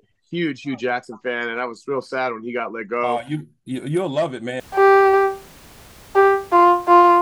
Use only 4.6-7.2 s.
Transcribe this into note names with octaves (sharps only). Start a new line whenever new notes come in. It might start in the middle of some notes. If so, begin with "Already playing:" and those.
G4
G4
F4
F4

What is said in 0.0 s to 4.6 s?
huge Hue Jackson fan, and I was real sad when he got let go. Uh, you, you will love it, man.